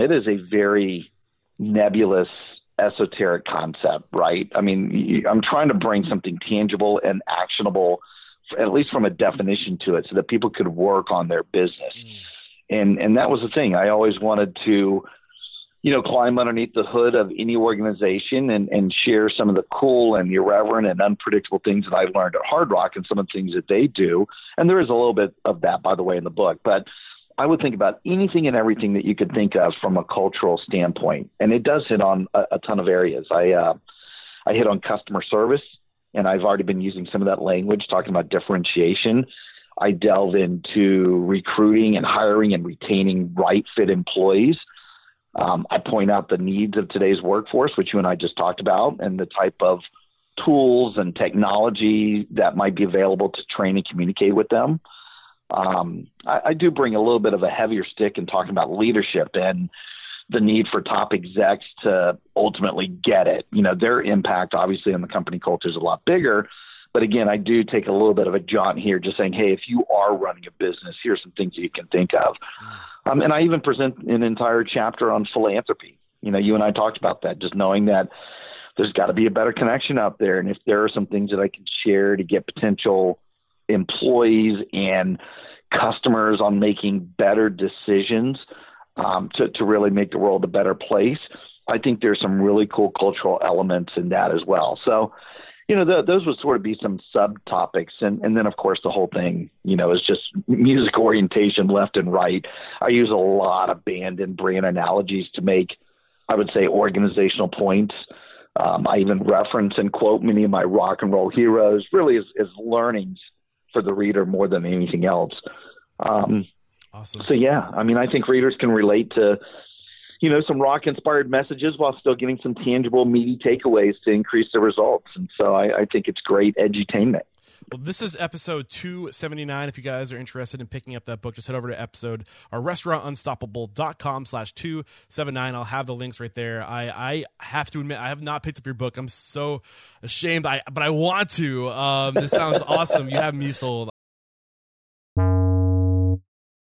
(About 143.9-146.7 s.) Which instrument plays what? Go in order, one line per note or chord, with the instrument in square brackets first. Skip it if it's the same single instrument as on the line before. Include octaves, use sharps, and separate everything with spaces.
[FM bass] F#2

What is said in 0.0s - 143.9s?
It is a very nebulous esoteric concept, right? I mean, I'm trying to bring something tangible and actionable, at least from a definition to it, so that people could work on their business. Mm. And and that was the thing. I always wanted to, you know, climb underneath the hood of any organization and and share some of the cool and irreverent and unpredictable things that I learned at Hard Rock and some of the things that they do. And there is a little bit of that, by the way, in the book, but I would think about anything and everything that you could think of from a cultural standpoint, and it does hit on a, a ton of areas. I uh, I hit on customer service, and I've already been using some of that language talking about differentiation. I delve into recruiting and hiring and retaining right fit employees. Um, I point out the needs of today's workforce, which you and I just talked about, and the type of tools and technology that might be available to train and communicate with them um, I, I do bring a little bit of a heavier stick in talking about leadership and the need for top execs to ultimately get it. You know, their impact obviously on the company culture is a lot bigger. But again, I do take a little bit of a jaunt here, just saying, hey, if you are running a business, here's some things you can think of. Um, and I even present an entire chapter on philanthropy. You know, you and I talked about that, just knowing that there's got to be a better connection out there. And if there are some things that I can share to get potential employees and customers on making better decisions um, to, to really make the world a better place. I think there's some really cool cultural elements in that as well. So, you know, the, those would sort of be some subtopics. And, and then, of course, the whole thing, you know, is just music orientation left and right. I use a lot of band and brand analogies to make, I would say, organizational points. Um, I even reference and quote many of my rock and roll heroes, really as, as learnings for the reader more than anything else. Um, awesome. So yeah, I mean, I think readers can relate to, you know, some rock inspired messages while still getting some tangible, meaty takeaways to increase the results. And so I, I think it's great edutainment. Well, this is episode 279. If you guys are interested in picking up that book, just head over to episode or restaurantunstoppable.com slash 279. I'll have the links right there. I, I have to admit, I have not picked up your book. I'm so ashamed, I, but I want to. Um, this sounds awesome. You have me sold.